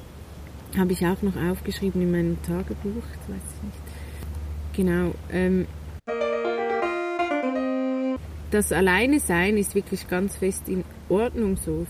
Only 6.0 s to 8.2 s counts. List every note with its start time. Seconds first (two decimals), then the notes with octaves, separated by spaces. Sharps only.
6.08 A#3 D#5
6.21 D5
6.33 D#5
6.45 F4
6.58 G4
6.69 G4
6.82 F4 D#5
7.19 F4 F5
7.31 D4
7.43 C4
7.55 D#5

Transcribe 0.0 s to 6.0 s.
habe ich auch noch aufgeschrieben in meinem Tagebuch, das weiß ich nicht. Genau, ähm,